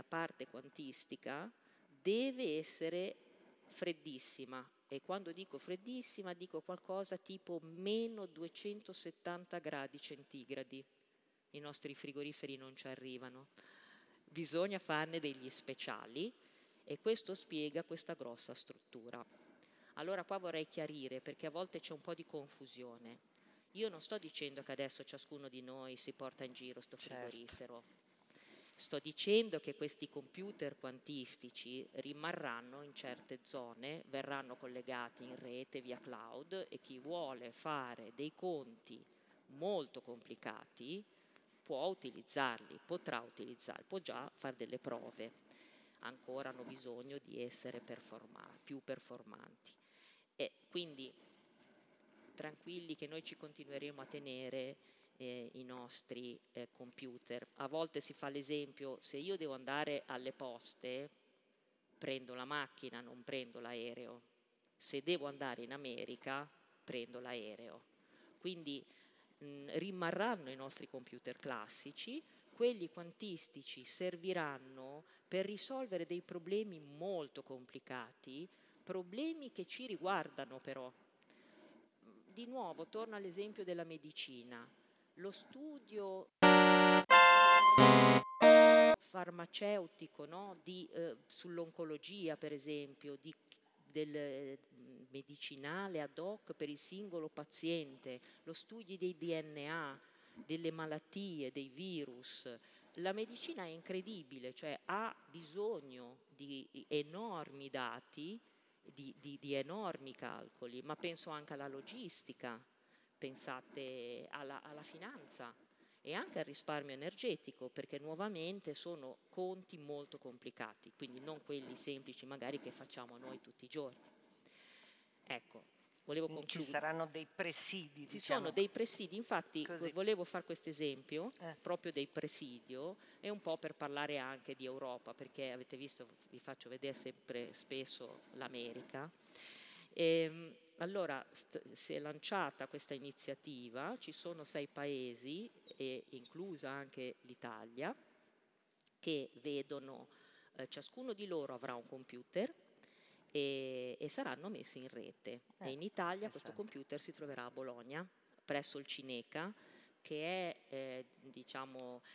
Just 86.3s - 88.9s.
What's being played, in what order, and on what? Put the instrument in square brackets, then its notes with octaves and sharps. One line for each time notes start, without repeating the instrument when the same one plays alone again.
[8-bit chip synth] F#3 D4 A#4
[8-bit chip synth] C5 F5 A5 [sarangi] C6
[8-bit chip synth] C3 G#3 B3
[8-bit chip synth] A#3 [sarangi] D#4